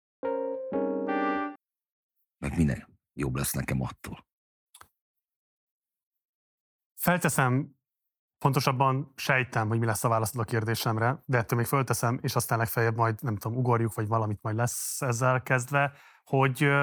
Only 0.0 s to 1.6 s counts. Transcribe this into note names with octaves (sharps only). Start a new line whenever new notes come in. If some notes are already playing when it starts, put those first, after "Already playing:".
C#4 A#4 C5
G3 C4 C#4 D#4 G#4 A#4
D4 G4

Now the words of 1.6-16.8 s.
Meg minden jobb lesz nekem attól. Felteszem, pontosabban sejtem, hogy mi lesz a válaszod a kérdésemre, de ettől még fölteszem, és aztán legfeljebb majd, nem tudom, ugorjuk, vagy valamit majd lesz ezzel kezdve, hogy